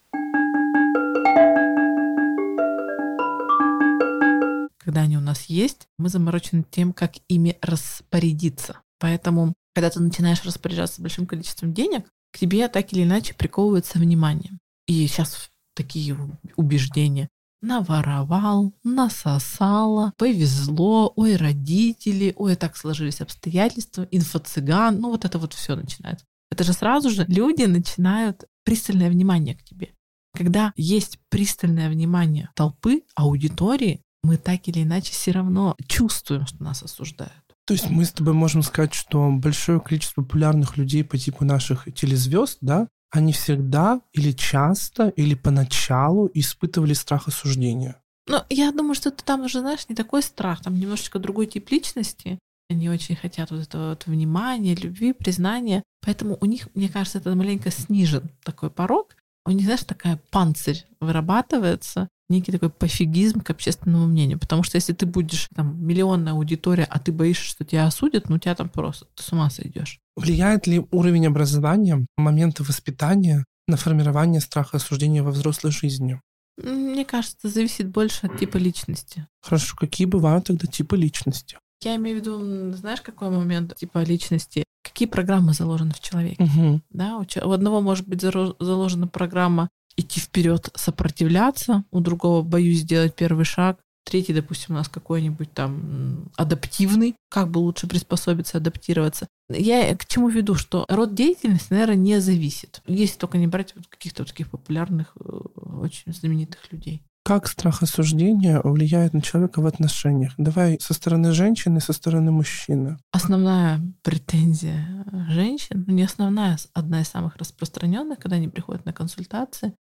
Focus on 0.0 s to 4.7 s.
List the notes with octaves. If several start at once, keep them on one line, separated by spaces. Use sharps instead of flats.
D4 G5
D4
D4
D4
B4
B4
G5
D4 E5
D4
D4
D4
D4
G4
B4 E5
B4
D5
D4
B4 B5
B4
D6
D4
D4
B4
D4
B4